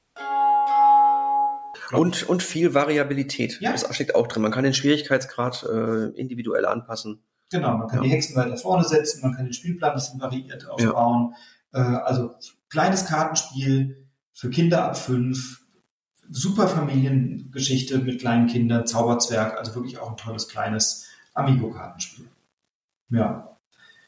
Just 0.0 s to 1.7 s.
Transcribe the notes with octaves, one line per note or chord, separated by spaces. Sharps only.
C#4 G#4 F5
C#4 G#4 B4 E6